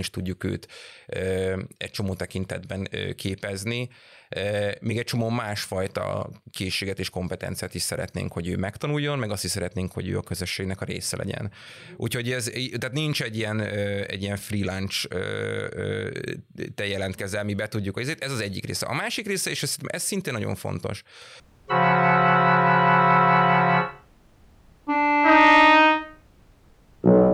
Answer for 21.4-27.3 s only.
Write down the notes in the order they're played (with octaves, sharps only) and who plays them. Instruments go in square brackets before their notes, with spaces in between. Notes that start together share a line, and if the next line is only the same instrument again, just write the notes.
[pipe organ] C#3 F3 F#4 F#5 B5 E6
[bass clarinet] D4
[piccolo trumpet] D#4
[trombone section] B1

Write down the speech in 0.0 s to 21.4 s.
is tudjuk őt ö, egy csomó tekintetben ö, képezni, ö, még egy csomó másfajta készséget és kompetenciát is szeretnénk, hogy ő megtanuljon, meg azt is szeretnénk, hogy ő a közösségnek a része legyen. Úgyhogy ez, tehát nincs egy ilyen, egy ilyen freelance te jelentkezel, mi be tudjuk, ez az egyik része. A másik része, és ez, ez szintén nagyon fontos,